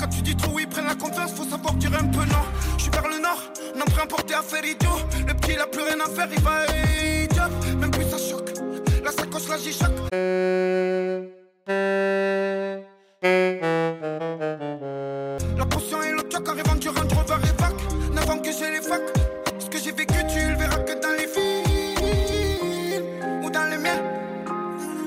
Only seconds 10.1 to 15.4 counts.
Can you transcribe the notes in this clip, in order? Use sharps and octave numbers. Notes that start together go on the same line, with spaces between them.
F#3
G3
F#3
E3
D#3
E3
D#3
D3
C#3